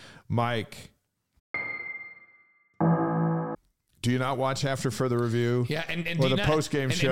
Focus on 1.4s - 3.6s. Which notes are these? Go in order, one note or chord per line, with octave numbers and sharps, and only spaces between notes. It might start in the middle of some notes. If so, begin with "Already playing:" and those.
C7
A1